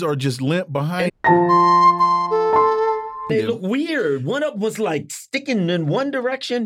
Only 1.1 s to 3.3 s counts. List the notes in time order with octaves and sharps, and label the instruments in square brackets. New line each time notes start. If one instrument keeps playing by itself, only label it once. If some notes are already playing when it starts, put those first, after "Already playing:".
[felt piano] F3 A5 A#6
[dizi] C6
C6
A4
[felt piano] A5 C6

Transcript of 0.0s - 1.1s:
are just limp behind him?